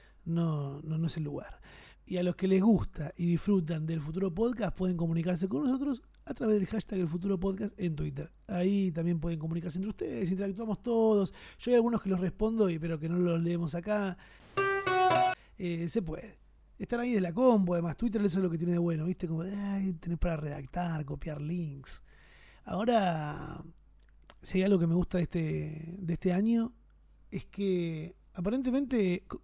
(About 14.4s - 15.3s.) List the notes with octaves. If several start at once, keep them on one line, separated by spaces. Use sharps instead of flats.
G4
F#4
E4
F#4